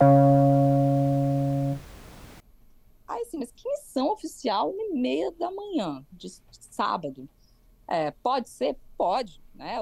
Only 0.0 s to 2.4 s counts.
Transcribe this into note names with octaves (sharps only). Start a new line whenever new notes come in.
C#3 C#4 C#5 F5